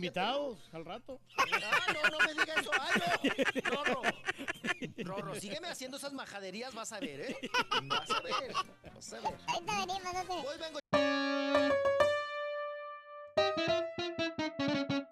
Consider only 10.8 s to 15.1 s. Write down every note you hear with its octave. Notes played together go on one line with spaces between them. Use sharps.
C#4 D5
D5
C#5
C#5
D5
G4 D#5
E4
F4 E5
F4
E4
D#4
C#4
D4
C#4
C#4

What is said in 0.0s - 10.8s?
invitados al rato. Ah, no, no me digas eso. Ay, no. Rorro. Rorro, sígueme haciendo esas majaderías, vas a ver, ¿eh? Vas a ver. Vas a ver. Ahorita venimos, no. Hoy vengo,